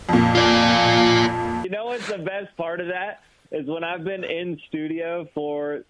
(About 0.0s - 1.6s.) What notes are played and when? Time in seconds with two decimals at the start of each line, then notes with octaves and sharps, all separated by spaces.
0.09 F2 A#2
0.35 F4 D5